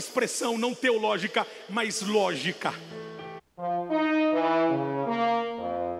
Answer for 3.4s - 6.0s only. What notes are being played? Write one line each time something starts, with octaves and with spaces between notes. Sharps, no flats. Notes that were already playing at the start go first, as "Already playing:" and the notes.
F3
D#4
E3
C#3
A#3
F2